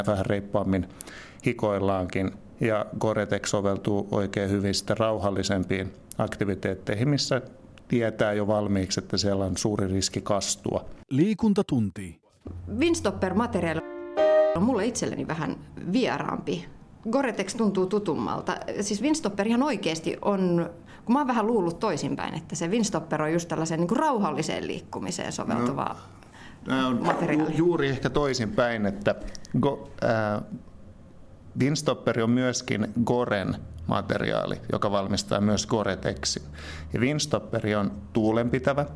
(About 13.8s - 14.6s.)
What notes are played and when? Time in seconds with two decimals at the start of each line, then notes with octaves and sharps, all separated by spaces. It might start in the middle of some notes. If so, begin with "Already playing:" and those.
Already playing: D4 F4
14.17 D#4 G4 D#5